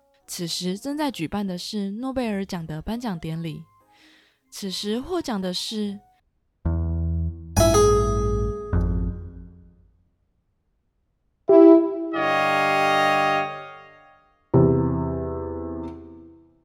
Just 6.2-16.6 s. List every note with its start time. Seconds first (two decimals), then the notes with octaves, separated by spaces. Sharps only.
6.65 E2
7.57 A1 G2 E4 G#5
7.74 G#4
8.73 G#1 F2
11.49 E4 G4
12.15 G2 D3 G4 C#5 D#5 F5
14.54 E2 C3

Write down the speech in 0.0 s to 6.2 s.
此时正在举办的是诺贝尔奖的颁奖典礼。此时获奖的是